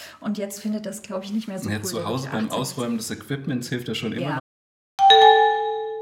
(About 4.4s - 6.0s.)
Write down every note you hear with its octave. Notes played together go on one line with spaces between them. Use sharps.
G5
A4
G#5